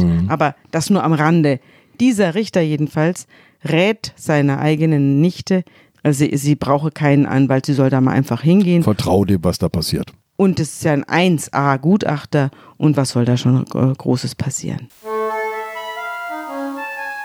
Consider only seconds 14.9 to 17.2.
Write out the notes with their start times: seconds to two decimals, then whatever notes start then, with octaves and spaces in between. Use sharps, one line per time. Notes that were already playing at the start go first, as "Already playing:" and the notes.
15.04 A3
15.29 A4
15.52 E5
15.75 B5
15.96 F5
16.30 D#4
16.48 C#4
16.77 A5
16.97 G#5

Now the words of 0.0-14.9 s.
Mhm. Aber das nur am Rande. Dieser Richter jedenfalls rät seiner eigenen Nichte, also sie, sie brauche keinen Anwalt, sie soll da mal einfach hingehen. Vertrau dem, was da passiert. Und es ist ja ein 1A-Gutachter und was soll da schon äh, Großes passieren?